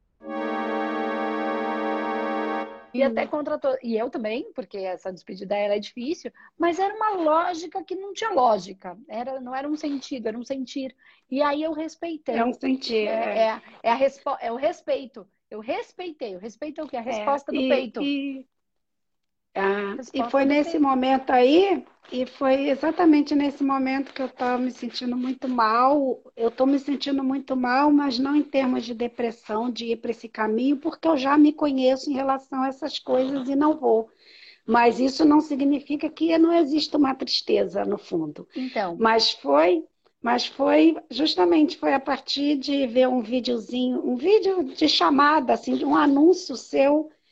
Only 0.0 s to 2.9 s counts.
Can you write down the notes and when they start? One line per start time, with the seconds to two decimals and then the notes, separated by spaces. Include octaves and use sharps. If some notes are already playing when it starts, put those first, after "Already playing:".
0.22 A3 A#3 D#4 G4 C#5